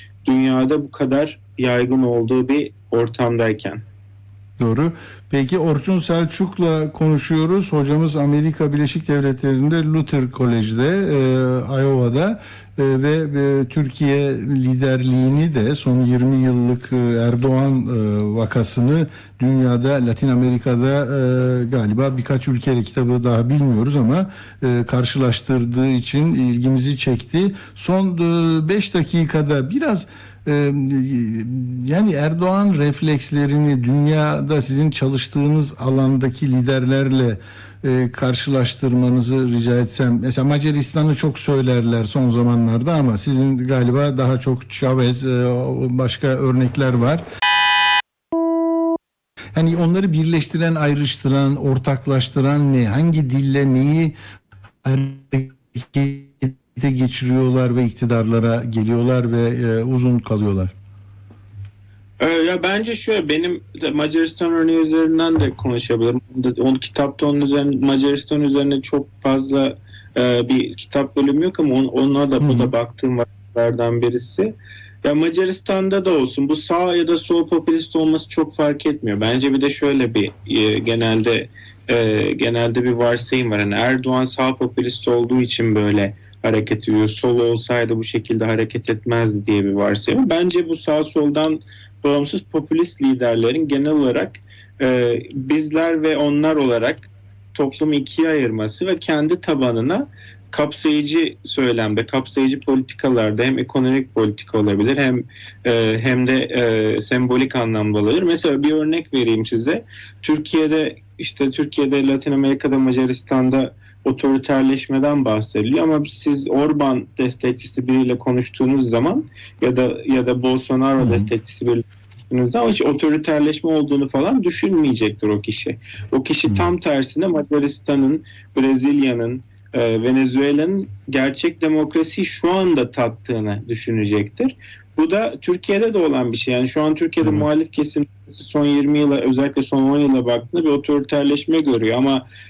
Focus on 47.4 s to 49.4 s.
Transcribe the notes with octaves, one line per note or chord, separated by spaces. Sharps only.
G#5 B5 D#6 F#6 G6 A6
E4